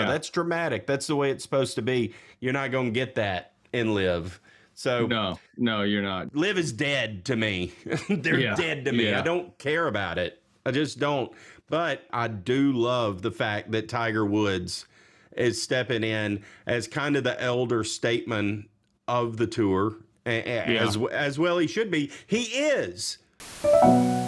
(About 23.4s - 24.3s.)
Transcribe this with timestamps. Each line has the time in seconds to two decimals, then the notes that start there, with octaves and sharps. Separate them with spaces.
23.64 D5
23.73 E5
23.82 B2 F#3 B3 F#5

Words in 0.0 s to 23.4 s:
Yeah. That's dramatic. That's the way it's supposed to be. You're not going to get that in LIV. So No, no, you're not. LIV is dead to me. They're Yeah, dead to me. yeah. I don't care about it. I just don't. But I do love the fact that Tiger Woods is stepping in as kind of the elder statesman of the tour, as as well he should be. He is.